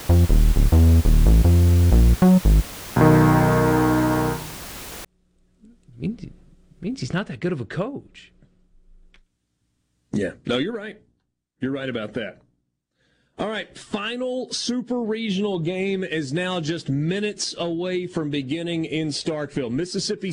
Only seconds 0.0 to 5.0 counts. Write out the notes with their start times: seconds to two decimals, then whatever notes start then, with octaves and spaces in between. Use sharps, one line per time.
0.09 F2
0.29 D#1
0.56 D1
0.72 E2
1.05 D#1
1.26 A1
1.44 F2
1.92 A#1
2.22 F#3
2.45 G#1
2.96 B1 D#3